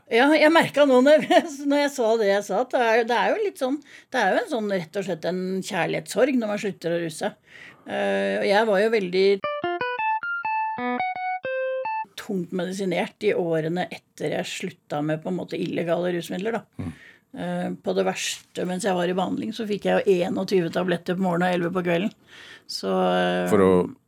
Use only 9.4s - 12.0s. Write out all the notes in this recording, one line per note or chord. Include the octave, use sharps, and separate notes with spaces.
D5
F4
B4
A5
F6
A5
B3
F#5
F#5
C5
A5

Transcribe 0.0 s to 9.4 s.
Ja, jeg merka nå når, når jeg sa det jeg sa, at det er, det er jo litt sånn Det er jo en sånn rett og slett en kjærlighetssorg når man slutter å ruse. Og jeg var jo veldig